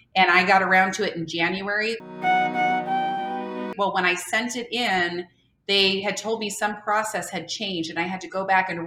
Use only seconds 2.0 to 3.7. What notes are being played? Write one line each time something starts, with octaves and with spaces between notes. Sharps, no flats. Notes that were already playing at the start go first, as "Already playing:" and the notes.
Already playing: D#3 F#3 B3 D#4
F#5
F#5
G5
G3 B3 D#4 F#4 B4